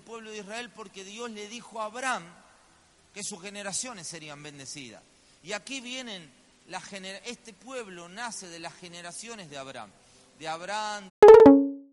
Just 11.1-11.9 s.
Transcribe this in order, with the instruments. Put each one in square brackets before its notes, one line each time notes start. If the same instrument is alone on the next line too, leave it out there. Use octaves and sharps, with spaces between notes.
[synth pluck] G#4
A4
A#4
A4
C#4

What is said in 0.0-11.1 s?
pueblo de Israel porque Dios le dijo a Abraham, que sus generaciones serían bendecidas. Y aquí vienen, este pueblo nace de las generaciones de Abraham, de Abraham,